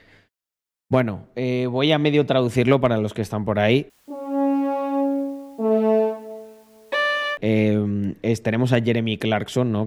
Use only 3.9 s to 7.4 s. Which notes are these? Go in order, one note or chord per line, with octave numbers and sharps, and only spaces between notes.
C#4
A3
D5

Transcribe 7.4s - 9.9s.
Eh, es- tenemos a Jeremy Clarkson, ¿no?